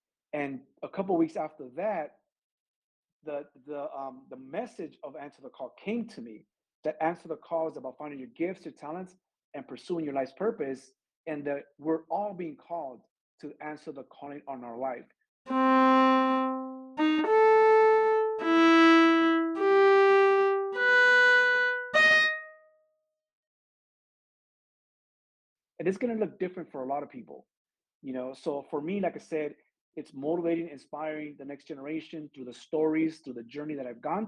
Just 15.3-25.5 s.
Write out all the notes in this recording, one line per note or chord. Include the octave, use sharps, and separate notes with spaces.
C4
D#4
A4
E4
G4
B4
D#5